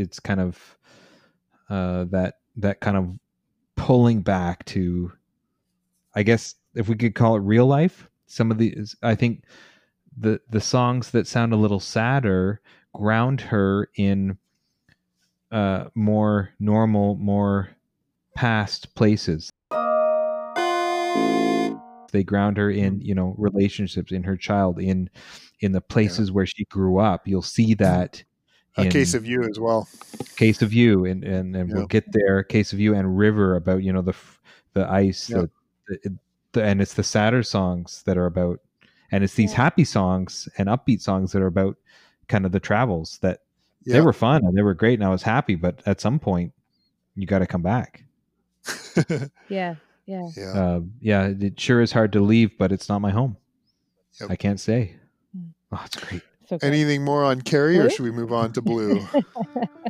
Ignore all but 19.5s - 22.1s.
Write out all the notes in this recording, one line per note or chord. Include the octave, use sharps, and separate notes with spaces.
A#3 D#5 D#6
F4 F5 F#5 C6
A1